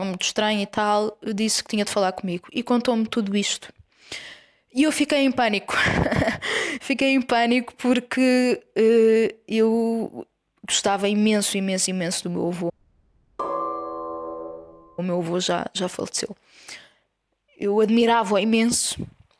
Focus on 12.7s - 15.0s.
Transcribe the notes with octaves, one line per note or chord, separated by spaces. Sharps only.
E2 C#5 C6 D6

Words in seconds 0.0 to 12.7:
muito estranho e tal, disse que tinha de falar comigo e contou-me tudo isto. E eu fiquei em pânico. fiquei em pânico porque uh, eu gostava imenso, imenso, imenso do meu avô.